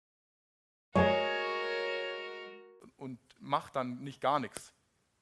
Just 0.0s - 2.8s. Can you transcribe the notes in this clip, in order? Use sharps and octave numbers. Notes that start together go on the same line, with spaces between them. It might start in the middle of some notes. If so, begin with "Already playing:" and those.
G#3 F#4 A#4 C#5